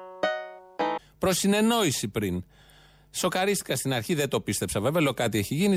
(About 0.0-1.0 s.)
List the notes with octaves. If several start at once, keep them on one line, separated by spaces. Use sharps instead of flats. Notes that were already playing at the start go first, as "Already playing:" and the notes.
Already playing: F#3
D#5 F#5
E3 A3 D#4